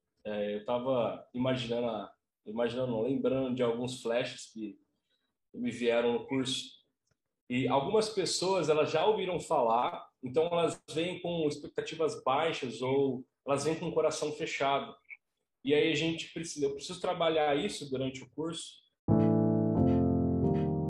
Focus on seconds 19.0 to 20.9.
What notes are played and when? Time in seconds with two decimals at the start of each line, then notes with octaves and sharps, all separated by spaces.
19.08 A2 E3 A3 D4
19.75 F2 C3 F3 A3
20.42 D#3 G3 A#3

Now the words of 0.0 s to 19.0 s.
é, eu estava imaginando, imaginando, lembrando de alguns flashes que me vieram no curso. E algumas pessoas elas já ouviram falar, então elas vêm com expectativas baixas ou elas vêm com o coração fechado. E aí a gente precisa, eu preciso trabalhar isso durante o curso,